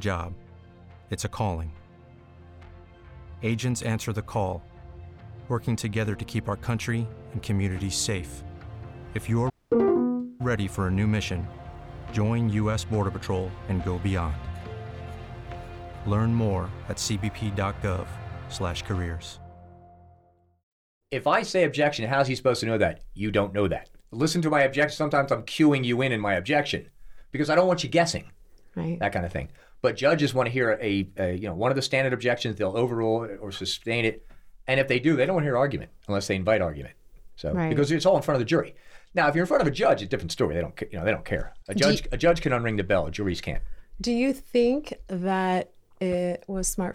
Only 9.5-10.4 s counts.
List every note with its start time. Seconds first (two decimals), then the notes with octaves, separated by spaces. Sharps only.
9.72 A#3
9.80 G4
9.88 F4
9.95 B3